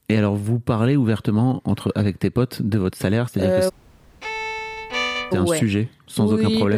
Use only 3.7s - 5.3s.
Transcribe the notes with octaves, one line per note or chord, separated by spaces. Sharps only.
A4
B3 D5